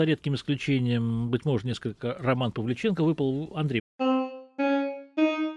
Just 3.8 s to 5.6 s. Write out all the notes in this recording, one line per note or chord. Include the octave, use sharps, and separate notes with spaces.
C4
C#4
D#4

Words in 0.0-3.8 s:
редким исключением, быть может, несколько Роман Павлюченко выпал. Андрей,